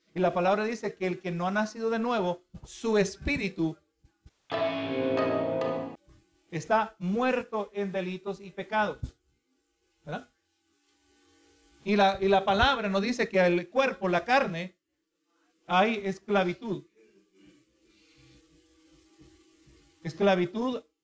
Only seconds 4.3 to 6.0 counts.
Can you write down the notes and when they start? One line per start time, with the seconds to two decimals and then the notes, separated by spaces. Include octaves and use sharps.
4.52 E3 C#4 E4 D5 E5
4.85 D#2 C3
5.17 E4 D#5
5.61 B3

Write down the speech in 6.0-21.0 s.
está muerto en delitos y pecados. ¿verdad? Y la, y la palabra nos dice que el cuerpo, la carne, hay esclavitud. Esclavitud